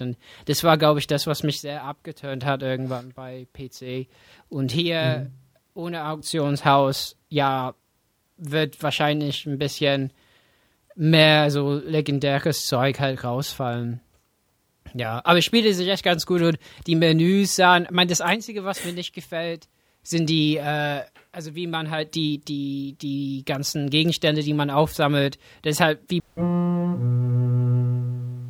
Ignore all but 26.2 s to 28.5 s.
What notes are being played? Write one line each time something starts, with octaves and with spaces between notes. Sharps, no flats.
F3
B2